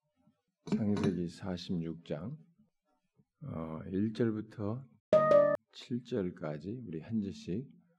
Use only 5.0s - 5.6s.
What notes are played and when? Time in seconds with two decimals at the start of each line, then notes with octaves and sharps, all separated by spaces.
5.13 D3 G3 A#3 D#5
5.31 D5